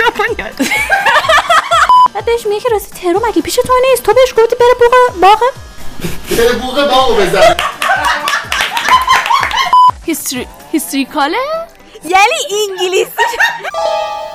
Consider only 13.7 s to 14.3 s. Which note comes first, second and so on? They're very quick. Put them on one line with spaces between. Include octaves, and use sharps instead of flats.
D6 E5 G#5 A5 D#5